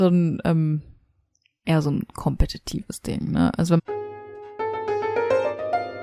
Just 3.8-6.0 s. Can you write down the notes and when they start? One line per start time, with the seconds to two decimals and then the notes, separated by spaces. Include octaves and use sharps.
3.88 G#4
4.59 A4
4.73 A4
4.88 G#4
5.02 A4
5.16 A#4
5.30 C5
5.45 D5
5.59 D#5
5.73 F5